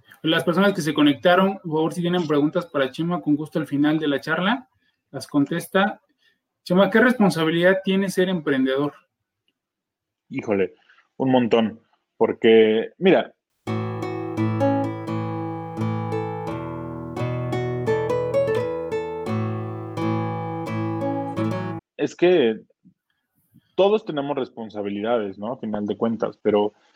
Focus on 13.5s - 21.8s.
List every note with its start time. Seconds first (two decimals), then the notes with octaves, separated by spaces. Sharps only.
13.67 A2 E3 F#4
14.02 F#4
14.37 A2 E3 E4
14.60 C#4
14.84 E4
15.07 A2 E3
15.77 A2 E3
16.12 A4
16.47 E2 B2
17.16 E2 B2 F#4
17.52 F#4
17.86 E2 B2 A4
18.10 B4
18.34 C#5
18.47 A4
18.56 B2 B4
18.60 E2
18.92 A4
19.26 A2 E3 F#4
19.97 A2 E3
20.66 A2 E3 E4
21.01 C#4
21.36 A2 E3 F#3
21.44 A3
21.51 F#3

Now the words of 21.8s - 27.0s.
es que todos tenemos responsabilidades, ¿no? A final de cuentas, pero